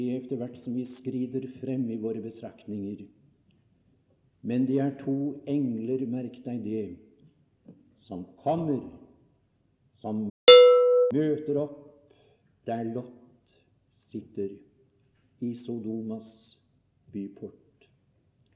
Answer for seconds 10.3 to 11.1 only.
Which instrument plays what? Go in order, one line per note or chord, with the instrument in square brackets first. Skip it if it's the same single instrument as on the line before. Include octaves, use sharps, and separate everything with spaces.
[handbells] B4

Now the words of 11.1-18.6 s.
møter opp der Lot sitter i Sodomas byport.